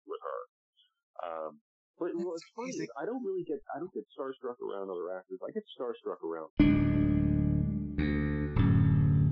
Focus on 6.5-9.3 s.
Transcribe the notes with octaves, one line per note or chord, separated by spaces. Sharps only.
D1 D2 G#3 D4
D2
D1 F#2